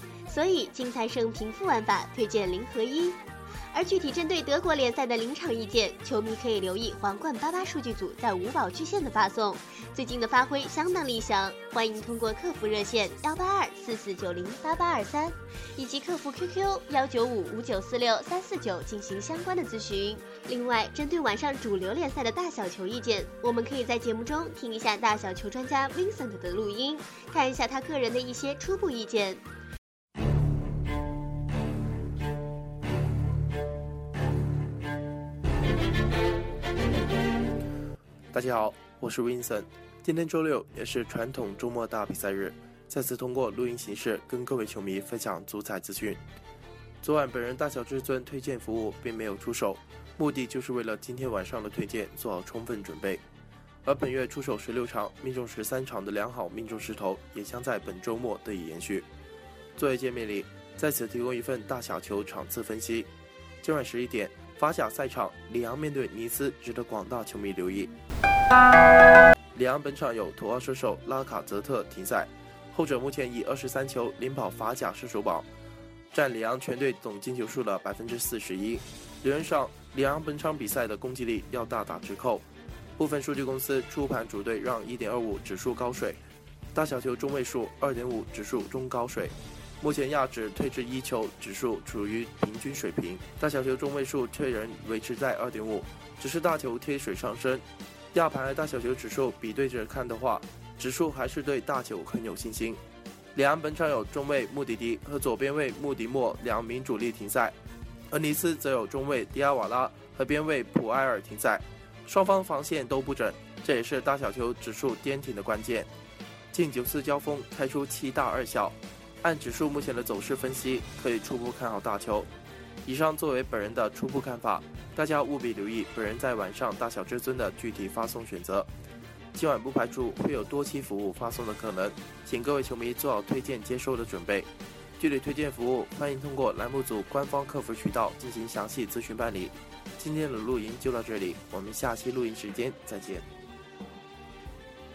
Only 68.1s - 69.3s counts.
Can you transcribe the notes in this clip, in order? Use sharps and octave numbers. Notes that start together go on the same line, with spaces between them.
G5
B3
E3
G#5
B4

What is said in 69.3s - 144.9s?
里昂本场有头号射手拉卡泽特停赛，后者目前以二十三球领跑法甲射手榜，占里昂全队总进球数的百分之四十一。理论上，里昂本场比赛的攻击力要大打折扣。部分数据公司出盘主队让一点二五指数高水，大小球中位数二点五指数中高水。目前亚指退至一球指数处于平均水平，大小球中位数却仍维持在二点五，只是大球贴水上升。亚盘和大小球指数比对着看的话，指数还是对大球很有信心。两岸本场有中卫穆迪迪和左边卫穆迪莫两名主力停赛，而尼斯则有中卫迪亚瓦拉和边卫普埃尔停赛，双方防线都不整，这也是大小球指数颠停的关键。近九次交锋开出七大二小，按指数目前的走势分析，可以初步看好大球。以上作为本人的初步看法。大家务必留意本人在晚上大小至尊的具体发送选择。今晚不排除会有多期服务发送的可能，请各位球迷做好推荐接收的准备。具体推荐服务，欢迎通过栏目组官方客服渠道进行详细咨询办理。今天的录音就到这里，我们下期录音时间再见。